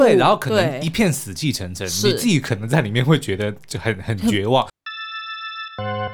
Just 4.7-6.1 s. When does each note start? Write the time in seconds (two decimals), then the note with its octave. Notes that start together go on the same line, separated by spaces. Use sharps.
4.86 E6 A6
5.78 G#2 C5 F#5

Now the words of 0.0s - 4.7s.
对，然后可能一片死气沉沉，你自己可能在里面会觉得就很很绝望。